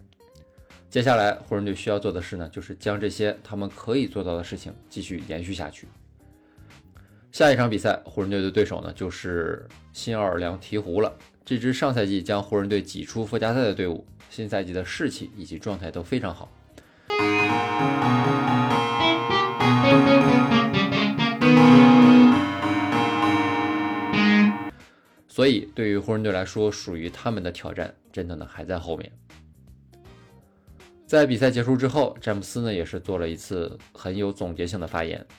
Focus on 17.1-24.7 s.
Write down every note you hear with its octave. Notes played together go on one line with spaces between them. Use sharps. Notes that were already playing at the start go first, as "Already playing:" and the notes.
Already playing: G#4
G#2
G#2
A#2
C#3
B2
C#3
B2
A#2
E4
G4
B2 G#4
C#4
C#3
C#4
C#3
B3
A#3
G3
G3
G#3
A#3
D#3 B3
A#2
B2
C#3
A#2
G2
G#2
A#2
G#2
G#3